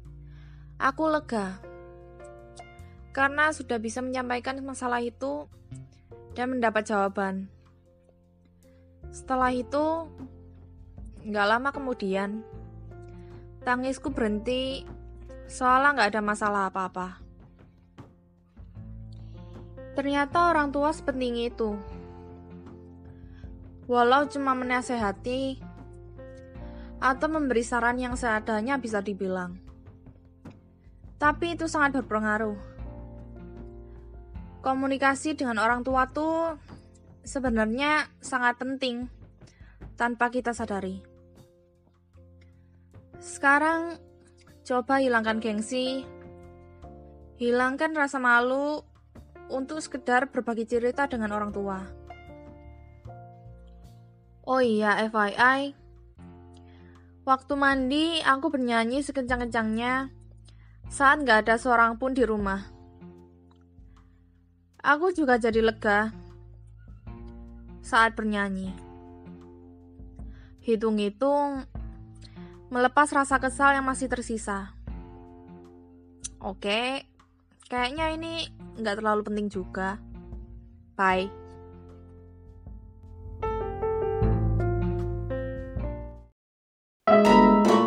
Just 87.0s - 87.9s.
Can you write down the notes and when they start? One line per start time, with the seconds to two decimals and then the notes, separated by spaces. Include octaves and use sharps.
87.07 G#3 E5 E6
87.25 G1 A#5 B5
87.65 A#2 A3 A4 B5 C#6